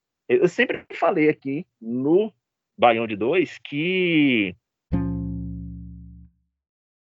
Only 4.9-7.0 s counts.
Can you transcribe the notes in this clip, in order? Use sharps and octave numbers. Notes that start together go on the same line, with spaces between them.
C#2 A#2 F3 C#4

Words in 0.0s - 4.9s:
Eu sempre falei aqui no Baião de Dois que